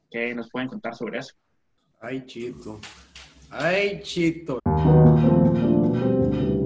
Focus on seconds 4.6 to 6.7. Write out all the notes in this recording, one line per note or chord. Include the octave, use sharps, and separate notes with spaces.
D#2
D#3 F#3 B3 D#4
A#2
F3 A3 C4
A#2
F3 A3 D4
B2
G3 C4
D2
C#3 E3 G3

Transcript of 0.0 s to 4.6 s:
¿Qué nos pueden contar sobre eso? Ay, chito. Ay, chito.